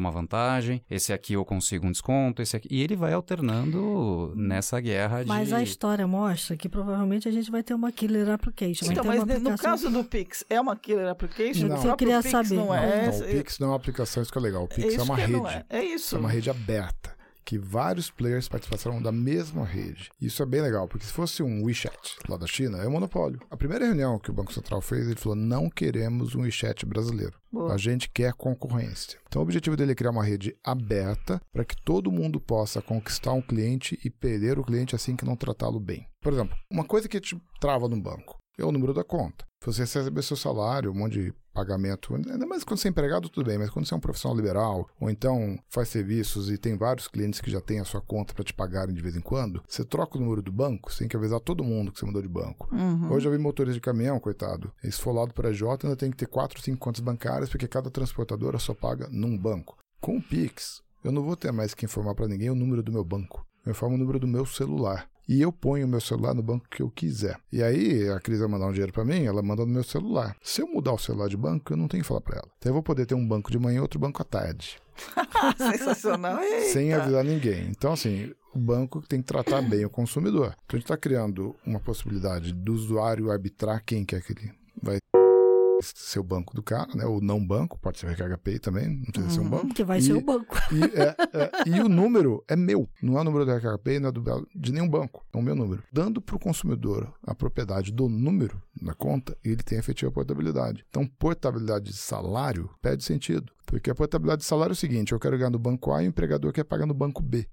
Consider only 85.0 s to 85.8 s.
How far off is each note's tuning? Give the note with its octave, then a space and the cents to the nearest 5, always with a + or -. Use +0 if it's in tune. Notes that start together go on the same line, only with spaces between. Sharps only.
F#4 +25 A#4 +40